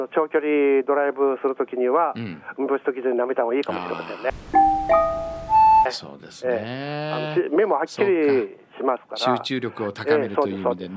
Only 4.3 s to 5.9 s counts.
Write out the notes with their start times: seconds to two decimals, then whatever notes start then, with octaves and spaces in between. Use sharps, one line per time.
4.54 D#4 G5
4.89 E5 G#5 D#6
5.50 A5